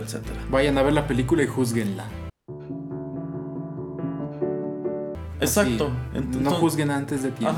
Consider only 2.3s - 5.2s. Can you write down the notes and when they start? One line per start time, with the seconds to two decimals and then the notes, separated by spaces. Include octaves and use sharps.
2.48 D2
2.69 C#3 E3
2.91 D2
3.13 C#3 E3
3.34 D2
3.55 C#3 E3
3.77 D2
3.99 C#3 E3
4.19 D3
4.41 F#3 A3 D4 F#4
4.63 D3
4.84 F#3 A3 D4 F#4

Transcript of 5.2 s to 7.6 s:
Exacto. no juzguen antes de tiempo.